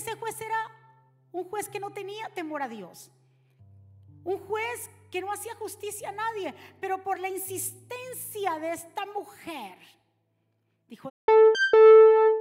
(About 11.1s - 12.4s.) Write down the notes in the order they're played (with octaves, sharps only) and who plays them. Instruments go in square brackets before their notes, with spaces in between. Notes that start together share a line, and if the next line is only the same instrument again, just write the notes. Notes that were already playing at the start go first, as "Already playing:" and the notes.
[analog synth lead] A4
G6
A4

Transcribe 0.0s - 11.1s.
ese juez era un juez que no tenía temor a Dios. Un juez que no hacía justicia a nadie, pero por la insistencia de esta mujer, dijo,